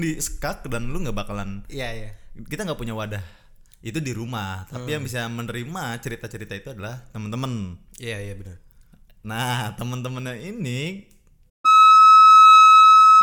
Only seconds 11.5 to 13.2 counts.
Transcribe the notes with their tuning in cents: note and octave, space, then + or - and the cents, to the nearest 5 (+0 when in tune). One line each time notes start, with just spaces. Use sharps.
E6 -40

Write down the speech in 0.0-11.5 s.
di skak dan lu nggak bakalan Iya, iya. kita nggak punya wadah itu di rumah tapi Hmm. yang bisa menerima cerita-cerita itu adalah temen-temen Iya, iya, bener. nah temen-temennya ini